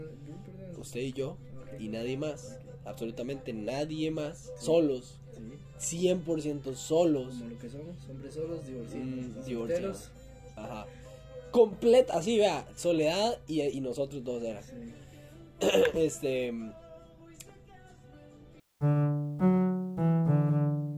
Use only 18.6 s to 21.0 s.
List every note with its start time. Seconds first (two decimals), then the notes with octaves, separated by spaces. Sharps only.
18.82 D3
19.40 F#3
19.98 E3
20.27 D3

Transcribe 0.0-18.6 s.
No, usted y yo y nadie más, absolutamente nadie más, solos, Sí, 100% solos, como lo que somos, hombres solos, divorciados. Mm, divorciados. ajá, completa, así vea, soledad y, y nosotros dos era. Sí. este